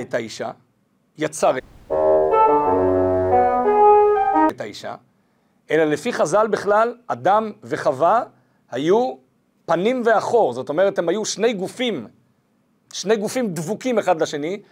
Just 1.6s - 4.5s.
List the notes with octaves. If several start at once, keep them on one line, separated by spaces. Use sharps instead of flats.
D#2
A4
D3
F#2
B3
G#4
G5
D#4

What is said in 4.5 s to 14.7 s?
את האישה, אלא לפי חז"ל בכלל, אדם וחווה היו פנים ואחור, זאת אומרת, הם היו שני גופים, שני גופים דבוקים אחד לשני,